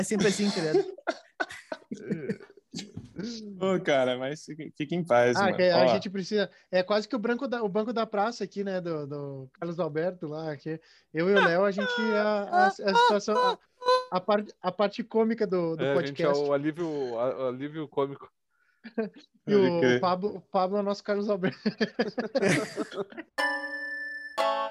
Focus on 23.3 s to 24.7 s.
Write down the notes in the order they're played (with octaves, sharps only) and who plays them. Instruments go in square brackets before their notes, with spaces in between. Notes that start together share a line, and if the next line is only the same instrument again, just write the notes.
[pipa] C#4 D4 B5 [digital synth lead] A6
[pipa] A3 C#4 E5